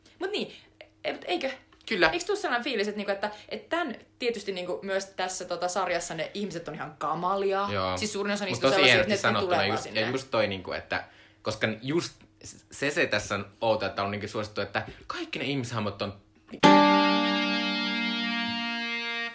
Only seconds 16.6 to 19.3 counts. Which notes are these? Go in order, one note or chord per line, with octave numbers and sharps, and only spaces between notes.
G3 A#3 D4 A#4 G#5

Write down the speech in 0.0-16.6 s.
Mut niin, eikö? Kyllä. Eikö tuu sellainen fiilis, että, niinku, että, että tämän tietysti niinku, myös tässä tota, sarjassa ne ihmiset on ihan kamalia. Joo. Siis suurin osa niistä on sellaisia, että ne tulee just, Ja just toi, niinku, että koska just se se tässä on outo, että on niin suosittu, että kaikki ne ihmishahmot on, niin